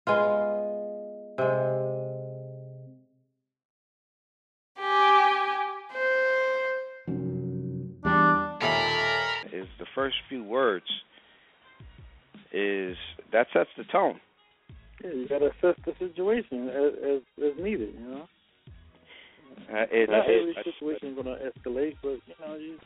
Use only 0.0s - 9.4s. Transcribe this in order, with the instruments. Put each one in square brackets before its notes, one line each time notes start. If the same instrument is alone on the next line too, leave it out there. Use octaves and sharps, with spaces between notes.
[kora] G#3 B3 F4
C3 G#3
[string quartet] G4 G#5
[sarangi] C5
[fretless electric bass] F1 F#2
[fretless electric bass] E2 G3 [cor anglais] D4
[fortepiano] D#2 A#2 E5 [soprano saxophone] A4 [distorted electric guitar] A#4 [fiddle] B5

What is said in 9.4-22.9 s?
is the first few words. Is that sets the tone. Yeah, you got to assess the situation as, as as needed. You know, Uh, it, not it- every situation is going to escalate, but you know, you,